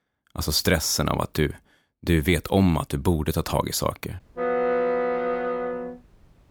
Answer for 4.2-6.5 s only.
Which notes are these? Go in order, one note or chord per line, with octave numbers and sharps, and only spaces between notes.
F3 F#3 B3